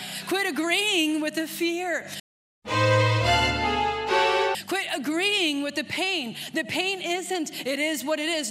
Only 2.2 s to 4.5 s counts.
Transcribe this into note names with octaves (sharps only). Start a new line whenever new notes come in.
A2 D#4 B4 C5
D2 B2 F5 A5 F#6
G#4 A4
F#4 G4 A4 C#5 F#5